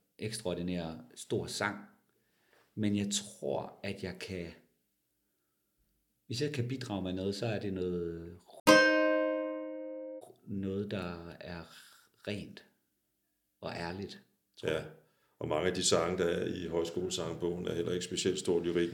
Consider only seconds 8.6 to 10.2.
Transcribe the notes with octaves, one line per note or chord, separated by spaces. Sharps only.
D#4 C5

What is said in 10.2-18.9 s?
noget der er rent og ærligt. Tror Ja, jeg. Og mange af de sange, der er i højskolesangbogen, er heller ikke specielt stor lyrik,